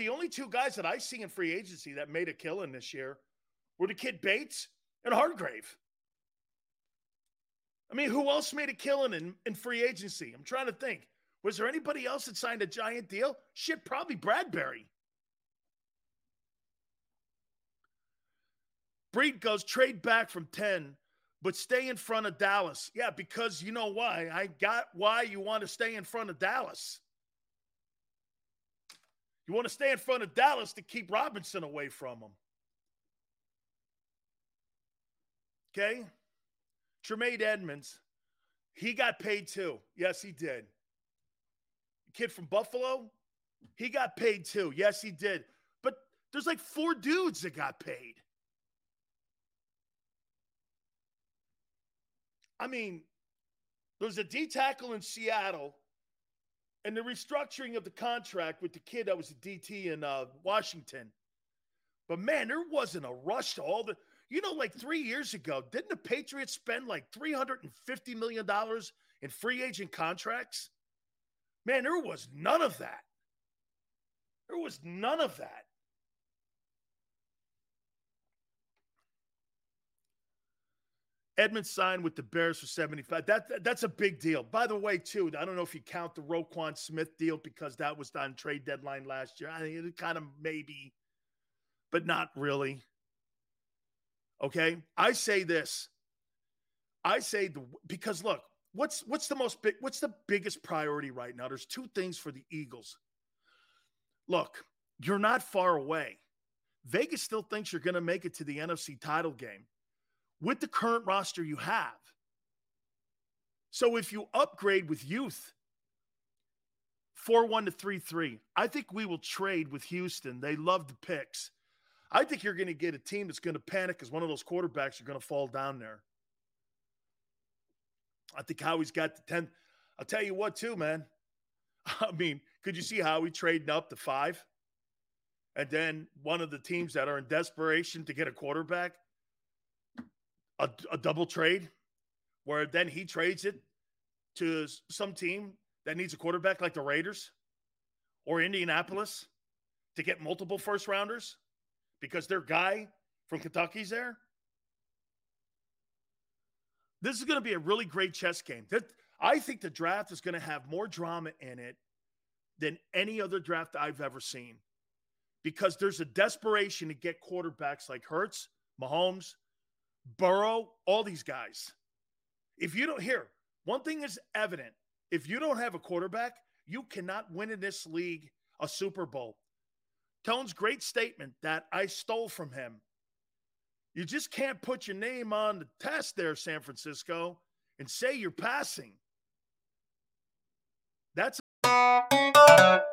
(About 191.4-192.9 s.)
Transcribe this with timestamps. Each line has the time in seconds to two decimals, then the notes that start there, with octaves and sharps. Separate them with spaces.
191.64 B3
192.11 C#4
192.35 D4
192.47 E3
192.58 F#3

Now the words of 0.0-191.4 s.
the only two guys that I see in free agency that made a killing this year were the kid Bates and Hargrave. I mean, who else made a killing in, in free agency? I'm trying to think. Was there anybody else that signed a giant deal? Shit, probably Bradberry. Breed goes trade back from 10, but stay in front of Dallas. Yeah, because you know why? I got why you want to stay in front of Dallas. You want to stay in front of Dallas to keep Robinson away from him. Okay? Tremaine Edmunds, he got paid too. Yes, he did. Kid from Buffalo, he got paid too. Yes, he did. But there's like four dudes that got paid. I mean, there's a D tackle in Seattle and the restructuring of the contract with the kid that was a DT in uh, Washington. But man, there wasn't a rush to all the. You know, like three years ago, didn't the Patriots spend like $350 million in free agent contracts, man, there was none of that. There was none of that. Edmunds signed with the Bears for 75. That, that, that's a big deal. By the way, too, I don't know if you count the Roquan Smith deal because that was on trade deadline last year. I mean, it kind of maybe, but not really. Okay? I say this. I say the because look, what's what's the most big what's the biggest priority right now? There's two things for the Eagles. Look, you're not far away. Vegas still thinks you're going to make it to the NFC title game with the current roster you have. So if you upgrade with youth, 4 1 to 3 3, I think we will trade with Houston. They love the picks. I think you're going to get a team that's going to panic because one of those quarterbacks are going to fall down there. I think Howie's got the 10. I'll tell you what, too, man. I mean, could you see Howie trading up to five? And then one of the teams that are in desperation to get a quarterback a, a double trade where then he trades it to some team that needs a quarterback like the Raiders or Indianapolis to get multiple first rounders because their guy from Kentucky's there. This is going to be a really great chess game. I think the draft is going to have more drama in it than any other draft I've ever seen because there's a desperation to get quarterbacks like Hurts, Mahomes, Burrow, all these guys. If you don't hear, one thing is evident. If you don't have a quarterback, you cannot win in this league a Super Bowl. Tone's great statement that I stole from him. You just can't put your name on the test there, San Francisco, and say you're passing. That's